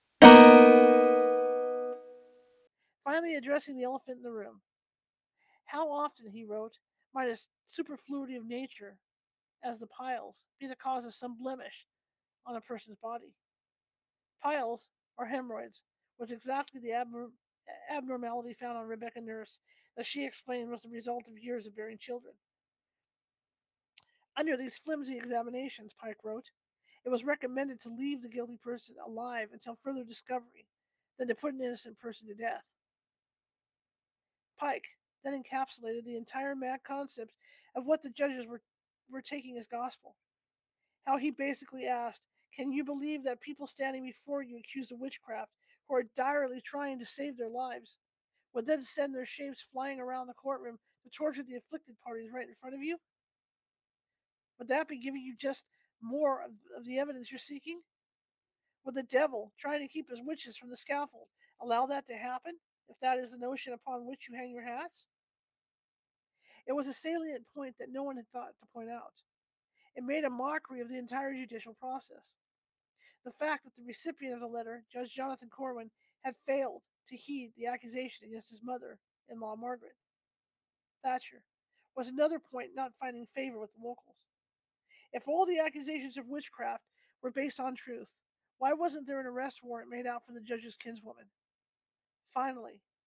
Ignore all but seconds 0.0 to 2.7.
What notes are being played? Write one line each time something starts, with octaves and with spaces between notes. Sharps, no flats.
A#3 B3 D#4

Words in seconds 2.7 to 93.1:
Finally, addressing the elephant in the room. How often, he wrote, might a superfluity of nature, as the piles, be the cause of some blemish on a person's body? Piles, or hemorrhoids, was exactly the abnorm- abnormality found on Rebecca Nurse that she explained was the result of years of bearing children. Under these flimsy examinations, Pike wrote, it was recommended to leave the guilty person alive until further discovery than to put an innocent person to death. Pike then encapsulated the entire mad concept of what the judges were, were taking as gospel. How he basically asked, Can you believe that people standing before you accused of witchcraft who are direly trying to save their lives would then send their shapes flying around the courtroom to torture the afflicted parties right in front of you? Would that be giving you just more of, of the evidence you're seeking? Would the devil, trying to keep his witches from the scaffold, allow that to happen if that is the notion upon which you hang your hats? It was a salient point that no one had thought to point out. It made a mockery of the entire judicial process. The fact that the recipient of the letter, Judge Jonathan Corwin, had failed to heed the accusation against his mother in law, Margaret Thacher, was another point not finding favor with the locals. If all the accusations of witchcraft were based on truth, why wasn't there an arrest warrant made out for the judge's kinswoman? Finally,